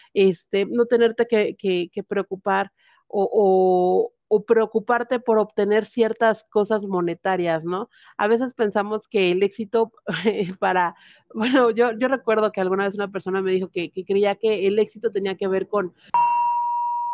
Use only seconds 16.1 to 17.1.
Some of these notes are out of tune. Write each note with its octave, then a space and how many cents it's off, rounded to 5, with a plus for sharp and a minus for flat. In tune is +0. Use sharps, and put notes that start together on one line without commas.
A#5 +45